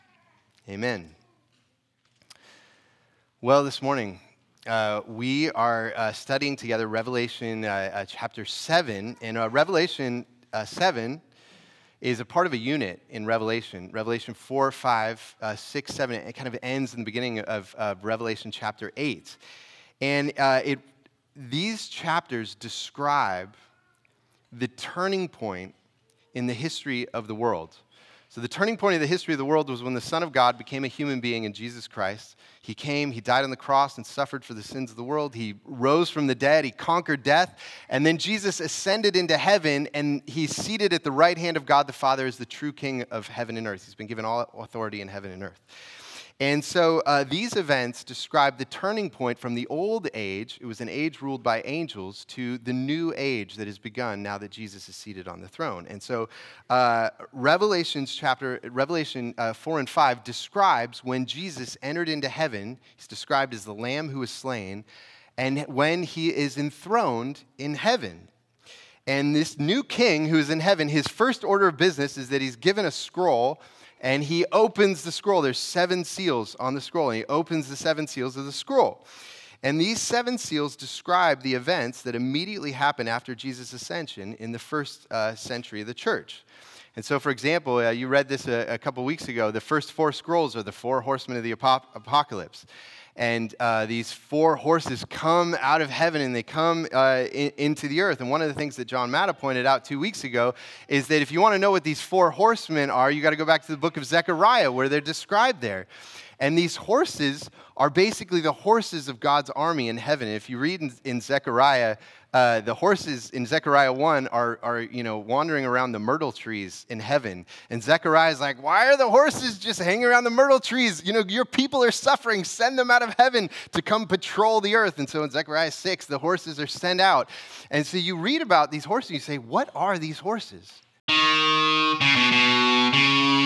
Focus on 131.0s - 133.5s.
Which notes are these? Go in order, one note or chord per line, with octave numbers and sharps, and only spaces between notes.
D#3
C#3
B2
B2
C#3